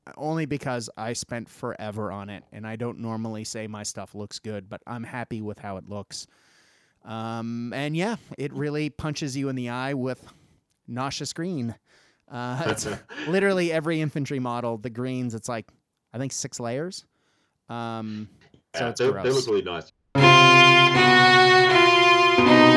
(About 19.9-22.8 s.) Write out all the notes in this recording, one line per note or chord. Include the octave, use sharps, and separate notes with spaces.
C#3
C3 F4
B2 F#4
F4
B2
C3 D#4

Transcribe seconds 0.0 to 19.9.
only because I spent forever on it, and I don't normally say my stuff looks good, but I'm happy with how it looks. Um, and yeah, it really punches you in the eye with nauseous green. Uh, it's literally every infantry model, the greens. It's like I think six layers. Um, so they, they look really nice.